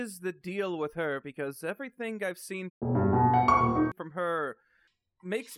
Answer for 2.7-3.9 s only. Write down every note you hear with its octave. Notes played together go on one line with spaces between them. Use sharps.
E1
G2
B2
F#5
C#6
D#1
D#4